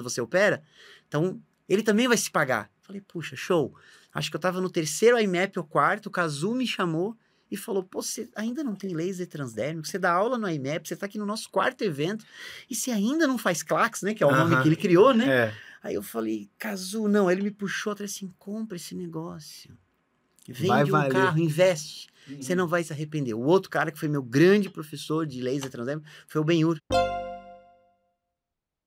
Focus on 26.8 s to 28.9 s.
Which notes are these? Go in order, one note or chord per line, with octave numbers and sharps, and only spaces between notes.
G1 C5 F5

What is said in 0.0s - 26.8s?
você opera? Então, ele também vai se pagar. Eu falei, puxa, show. Acho que eu tava no terceiro IMAP ou quarto, o Kazu me chamou e falou, pô, você ainda não tem laser transdérmico? Você dá aula no IMAP, você tá aqui no nosso quarto evento, e você ainda não faz claques, né? Que é o nome Aham. que ele criou, né? É. Aí eu falei, Cazu, não. Ele me puxou atrás assim: compra esse negócio. Vende Vai um valer. carro, investe. Uhum. Você não vai se arrepender. O outro cara que foi meu grande professor de laser transdérmico foi o Benhur,